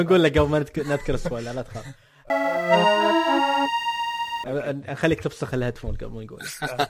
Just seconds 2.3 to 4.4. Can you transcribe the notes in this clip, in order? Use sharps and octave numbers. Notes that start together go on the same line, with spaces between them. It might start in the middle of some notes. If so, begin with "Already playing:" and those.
Already playing: C#4 E5
F3
G#3 A#5
E4
C#4